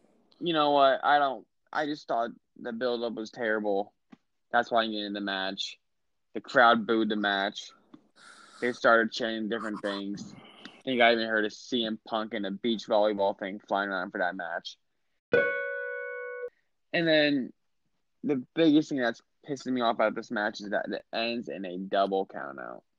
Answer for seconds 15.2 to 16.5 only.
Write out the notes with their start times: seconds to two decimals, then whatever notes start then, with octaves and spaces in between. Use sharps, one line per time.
15.33 B4 C#5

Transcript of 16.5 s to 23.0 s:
And then the biggest thing that's pissing me off about this match is that it ends in a double countout,